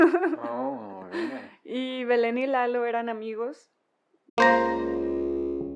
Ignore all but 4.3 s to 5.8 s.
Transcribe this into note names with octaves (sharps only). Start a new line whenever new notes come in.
C#2 A#3 C5 A#5